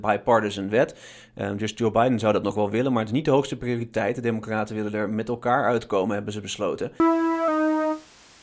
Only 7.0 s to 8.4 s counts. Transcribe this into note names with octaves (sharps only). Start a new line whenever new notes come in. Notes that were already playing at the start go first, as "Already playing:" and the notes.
Already playing: E4
D#4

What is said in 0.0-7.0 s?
bipartisan wet. Um, dus Joe Biden zou dat nog wel willen, maar het is niet de hoogste prioriteit. De Democraten willen er met elkaar uitkomen, hebben ze besloten.